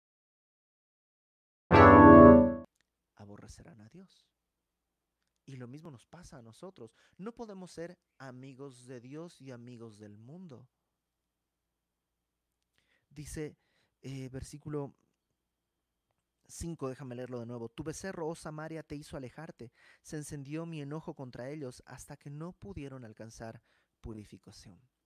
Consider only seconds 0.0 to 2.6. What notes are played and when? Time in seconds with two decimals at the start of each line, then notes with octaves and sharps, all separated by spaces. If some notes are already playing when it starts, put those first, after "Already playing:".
1.71 E2 G2 C#3 D4 E4 C#5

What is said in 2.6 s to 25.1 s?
aborrecerán a Dios. Y lo mismo nos pasa a nosotros. No podemos ser amigos de Dios y amigos del mundo. Dice eh, versículo 5, déjame leerlo de nuevo. Tu becerro, oh Samaria, te hizo alejarte. Se encendió mi enojo contra ellos hasta que no pudieron alcanzar purificación.